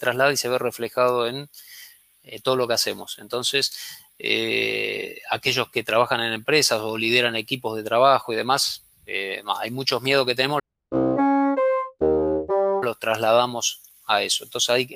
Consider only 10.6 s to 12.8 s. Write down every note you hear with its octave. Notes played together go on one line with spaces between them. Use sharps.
C2
C#4
C5
D#2
G3